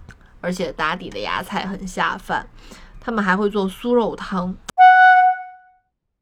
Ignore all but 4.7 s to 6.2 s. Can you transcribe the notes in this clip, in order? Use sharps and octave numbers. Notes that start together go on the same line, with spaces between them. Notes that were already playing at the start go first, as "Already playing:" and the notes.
F#5